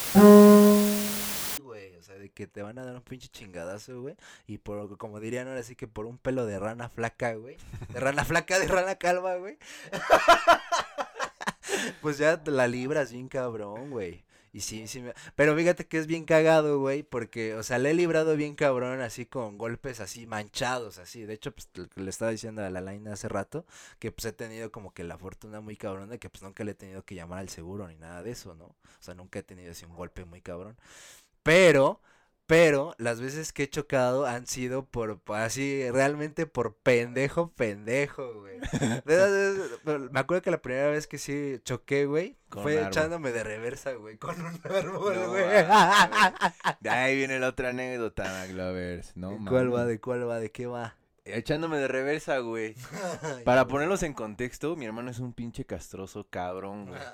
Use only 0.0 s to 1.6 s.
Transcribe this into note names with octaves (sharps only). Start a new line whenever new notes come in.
G#3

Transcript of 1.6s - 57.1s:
güey, o sea, de que te van a dar un pinche chingadazo, güey, y por, como dirían ahora sí que por un pelo de rana flaca, güey, de rana flaca, de rana calva, güey, pues ya la libras bien cabrón, güey. Y sí, sí, me... pero fíjate que es bien cagado, güey, porque, o sea, le he librado bien cabrón, así con golpes así manchados, así. De hecho, pues le estaba diciendo a la Laina hace rato, que pues he tenido como que la fortuna muy cabrón de que pues nunca le he tenido que llamar al seguro ni nada de eso, ¿no? O sea, nunca he tenido así un golpe muy cabrón. Pero, pero las veces que he chocado han sido por, así, realmente por pendejo, pendejo, güey. Me acuerdo que la primera vez que sí choqué, güey, Con fue echándome de reversa, güey, con un árbol, No güey. De ahí viene la otra anécdota, McLovers. No, ¿De ¿Cuál va? ¿De cuál va? ¿De qué va? Echándome de reversa, güey. Para ponerlos en contexto, mi hermano es un pinche castroso cabrón, güey.